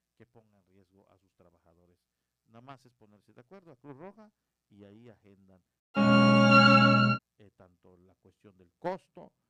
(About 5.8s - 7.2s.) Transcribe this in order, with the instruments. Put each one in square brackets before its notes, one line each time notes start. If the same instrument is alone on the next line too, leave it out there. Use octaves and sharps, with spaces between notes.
[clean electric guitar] B1 G#2 G#3 [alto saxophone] C#4 [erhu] F6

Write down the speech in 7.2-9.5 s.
eh, tanto la cuestión del costo